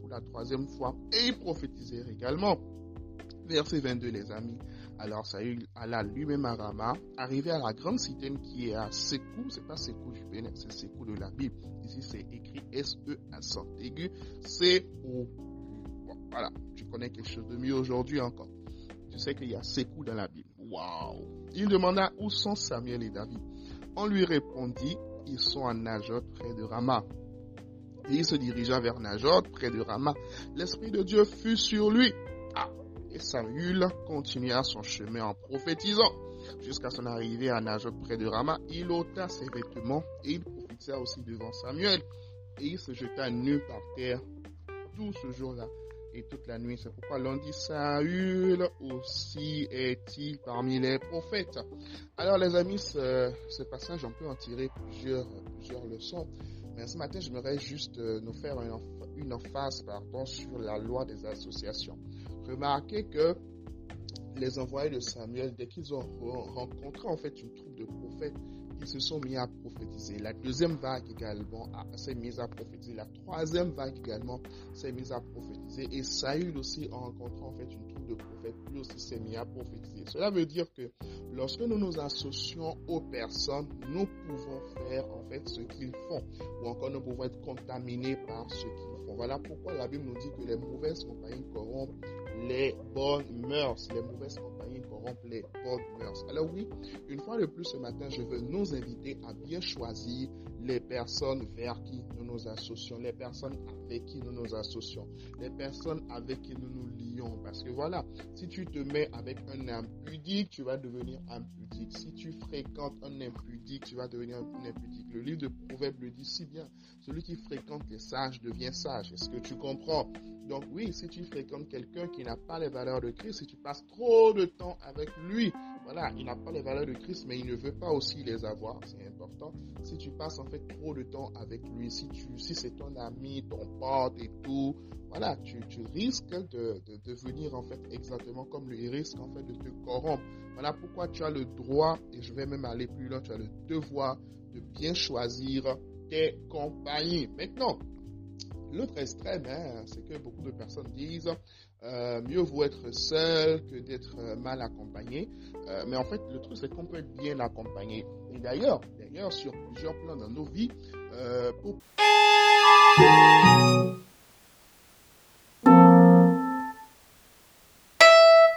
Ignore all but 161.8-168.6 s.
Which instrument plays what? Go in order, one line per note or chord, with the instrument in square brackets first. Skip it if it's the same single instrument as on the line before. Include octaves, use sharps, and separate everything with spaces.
[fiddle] G#4 A5
[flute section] B5 D6
[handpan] D#3 F#4 A4 [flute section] G#5 A#5
[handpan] B2 F#3 [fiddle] D#6
[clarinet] F3 [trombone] A#3 [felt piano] C4 [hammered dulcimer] A4
[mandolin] E5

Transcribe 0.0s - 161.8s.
pour la troisième fois et ils prophétisèrent également. Verset 22 les amis. Alors Saül alla lui-même à Rama, arrivé à la grande cité qui est à Sekou, c'est pas Sekou du Bénin, c'est Sekou de la Bible. Ici c'est écrit S-E accent aigu, c'est voilà, tu connais quelque chose de mieux aujourd'hui encore. Tu sais qu'il y a Sekou dans la Bible. Il demanda où sont Samuel et David. On lui répondit, ils sont à Najot près de Rama. Et il se dirigea vers Najot près de Rama. L'Esprit de Dieu fut sur lui. Ah! Et Samuel continua son chemin en prophétisant. Jusqu'à son arrivée à Najot près de Rama, il ôta ses vêtements et il prophétisa aussi devant Samuel. Et il se jeta nu par terre tout ce jour-là et toute la nuit. C'est pourquoi l'on dit Saül aussi est-il parmi les prophètes. Alors les amis, ce, passage, on peut en tirer plusieurs, leçons. Mais ce matin, j'aimerais juste euh, nous faire une, une emphase pardon, sur la loi des associations. Remarquez que les envoyés de Samuel, dès qu'ils ont rencontré en fait une troupe de prophètes, se sont mis à prophétiser. La deuxième vague également s'est mise à prophétiser. La troisième vague également s'est mise à prophétiser. Et Saül aussi, en rencontrant en fait une troupe de prophètes, lui aussi s'est mis à prophétiser. Cela veut dire que lorsque nous nous associons aux personnes, nous pouvons faire en fait ce qu'ils font. Ou encore nous pouvons être contaminés par ce qu'ils font. Voilà pourquoi la Bible nous dit que les mauvaises compagnies corrompent les bonnes mœurs. Les mauvaises compagnies corrompent les bonnes mœurs. Alors oui, une fois de plus ce matin, je veux nous inviter à bien choisir les personnes vers qui nous nous associons, les personnes avec qui nous nous associons, les personnes avec qui nous nous lions. Parce que voilà, si tu te mets avec un impudique, tu vas devenir impudique. Si tu fréquentes un impudique, tu vas devenir un impudique. Le livre de Proverbes le dit si bien. Celui qui fréquente les sages devient sage. Est-ce que tu comprends? Donc oui, si tu fréquentes quelqu'un qui n'a pas les valeurs de Christ, si tu passes trop de temps avec lui, voilà, il n'a pas les valeurs de Christ, mais il ne veut pas aussi les avoir, c'est important. Si tu passes en fait trop de temps avec lui, si tu, si c'est ton ami, ton pote et tout, voilà, tu, tu risques de, de, devenir en fait exactement comme lui, il risque en fait de te corrompre. Voilà pourquoi tu as le droit, et je vais même aller plus loin, tu as le devoir de bien choisir tes compagnies. Maintenant, l'autre extrême, hein, c'est que beaucoup de personnes disent euh, mieux vaut être seul que d'être euh, mal accompagné. Euh, mais en fait, le truc, c'est qu'on peut être bien accompagné. Et d'ailleurs, d'ailleurs, sur plusieurs plans dans nos vies, pour